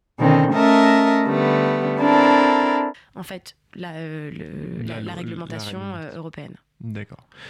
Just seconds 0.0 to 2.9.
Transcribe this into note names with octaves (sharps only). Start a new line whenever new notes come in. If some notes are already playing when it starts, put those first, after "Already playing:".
B2 D3 D#3 C4 C#4
A3 C#4 A#4 D#5 E5 A5
D3 G3 A3 B3
C4 D4 E4 A4 A#4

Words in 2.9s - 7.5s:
en fait la, euh, la, réglementation euh, européenne. D'accord.